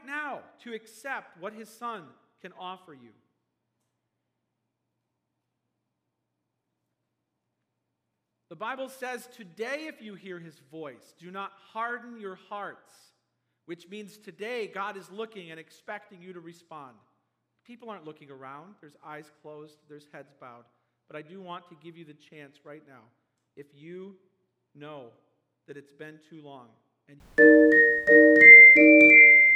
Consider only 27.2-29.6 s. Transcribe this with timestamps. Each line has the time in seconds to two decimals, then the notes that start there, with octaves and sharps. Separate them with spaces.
27.38 D#4 A#4 D5 A6
27.72 A#6
28.07 D#4 A#4 D5 A#6
28.36 A#6
28.41 C7
28.75 D#4 A#4 D5 D7
29.01 D7
29.10 C7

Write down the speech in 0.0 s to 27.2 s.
now to accept what His Son can offer you. The Bible says, Today, if you hear his voice, do not harden your hearts, which means today God is looking and expecting you to respond. People aren't looking around, there's eyes closed, there's heads bowed. But I do want to give you the chance right now. If you know that it's been too long and